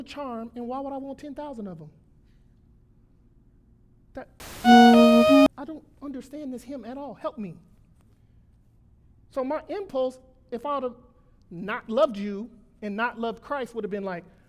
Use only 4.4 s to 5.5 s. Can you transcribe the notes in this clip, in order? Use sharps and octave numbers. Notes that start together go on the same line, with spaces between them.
A#3 F#5
D#5
C#4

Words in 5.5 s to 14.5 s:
I don't understand this hymn at all. Help me. So my impulse, if I would have not loved you and not loved Christ, would have been like,